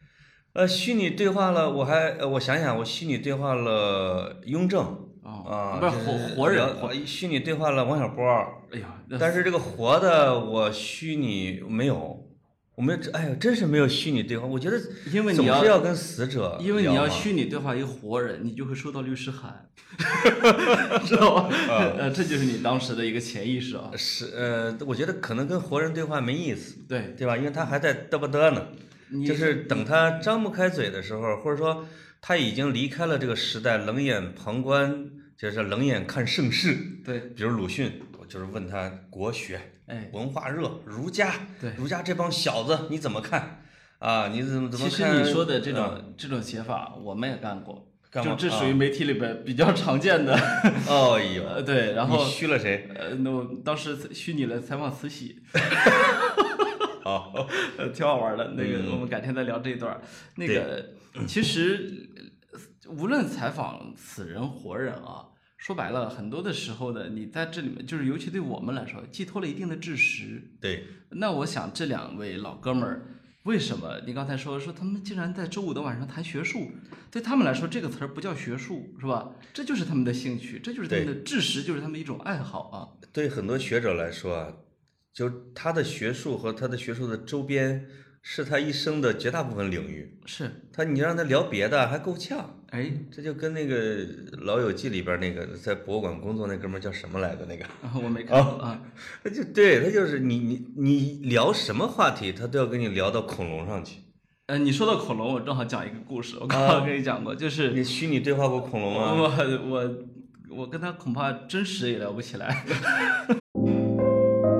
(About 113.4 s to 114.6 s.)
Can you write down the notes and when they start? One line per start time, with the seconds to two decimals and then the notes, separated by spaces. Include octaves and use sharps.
113.55 A2 G3 C4
113.99 C5
114.44 A2 D#5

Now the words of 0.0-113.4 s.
呃，虚拟对话了，我还呃，我想想，我虚拟对话了雍正哦啊，不是活活人活虚拟对话了王小波，哎呀，但是这个活的我虚拟没有，我没有，哎呀，真是没有虚拟对话。我觉得因为你要要跟死者，因为你要虚拟对话一个活人，你就会收到律师函，知道吧？呃，这就是你当时的一个潜意识啊。是呃，我觉得可能跟活人对话没意思。对，对吧？因为他还在嘚吧嘚呢，就是等他张不开嘴的时候，或者说他已经离开了这个时代，冷眼旁观，就是冷眼看盛世。对，比如鲁迅，我就是问他国学、哎，文化热、儒家，对儒家这帮小子你怎么看啊？你怎么怎么其看？实你说的这嗯种、这种写法，我们也干过，干嘛就这属于媒体里边比较常见的。哦呦，呃， 对，然后你虚了谁？呃，那我当时虚拟了采访慈禧，哦，呃， 挺好玩的。那个，嗯我们改天再聊这一段儿。那个，其实呃无论采访死人活人啊，说白了，很多的时候呢，你在这里面，就是尤其对我们来说，寄托了一定的知识。对，那我想这两位老哥们儿，为什么你刚才说说他们竟然在周五的晚上谈学术？对他们来说，这个词儿不叫学术，是吧？这就是他们的兴趣，这就是他们的知识，就是他们一种爱好啊。对很多学者来说啊，就他的学术和他的学术的周边，是他一生的绝大部分领域。是，他你让他聊别的还够呛，哎，这就跟那个《老友记》里边那个在博物馆工作那哥们儿叫什么来着？那个，我没看过啊。他就对他就是你你你聊什么话题，他都要跟你聊到恐龙上去。呃，你说到恐龙，我正好讲一个故事，我刚刚跟你讲过，就是你虚拟对话过恐龙吗？我我我跟他恐怕真实也聊不起来，